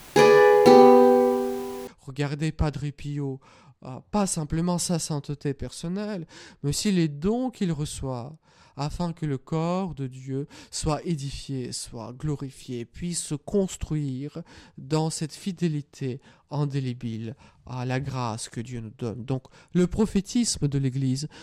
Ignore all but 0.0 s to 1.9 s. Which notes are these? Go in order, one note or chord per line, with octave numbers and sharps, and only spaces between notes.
G#4 B4 D5 G#5
B3 G4